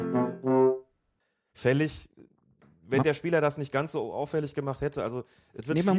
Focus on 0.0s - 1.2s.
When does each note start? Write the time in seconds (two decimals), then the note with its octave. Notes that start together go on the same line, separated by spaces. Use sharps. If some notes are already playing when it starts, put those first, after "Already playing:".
Already playing: C3 F3 A3
0.12 B2
0.44 C3